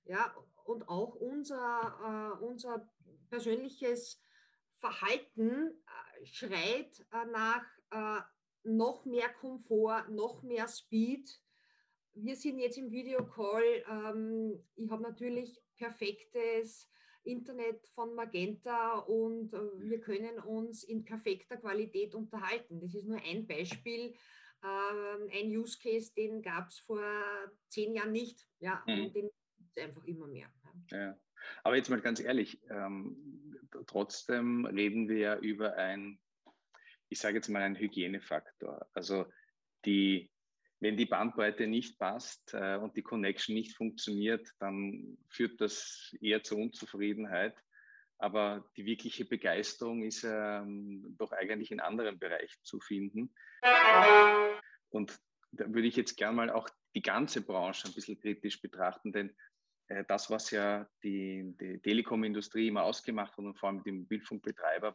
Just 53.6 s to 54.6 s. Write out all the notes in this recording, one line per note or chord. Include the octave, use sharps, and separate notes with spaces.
B3
E4
A3
F#3
G#3